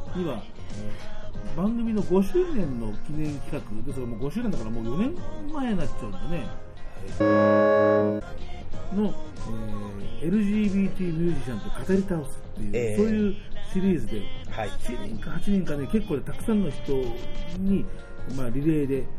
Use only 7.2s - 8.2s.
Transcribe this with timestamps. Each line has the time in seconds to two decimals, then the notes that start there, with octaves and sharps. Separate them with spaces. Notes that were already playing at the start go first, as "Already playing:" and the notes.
Already playing: G#2 C#5
7.29 G#3
7.71 G#2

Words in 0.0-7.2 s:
には、えー 番組の5周年の記念企画で、それもう5周年だからもう4年前になっちゃうんだね。